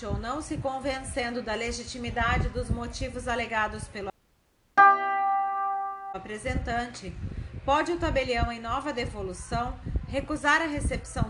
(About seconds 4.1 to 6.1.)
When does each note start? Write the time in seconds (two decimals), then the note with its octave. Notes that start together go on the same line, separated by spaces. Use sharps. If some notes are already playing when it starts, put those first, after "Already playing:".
4.77 G4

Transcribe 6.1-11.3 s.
apresentante, pode o tabelião, em nova devolução, recusar a recepção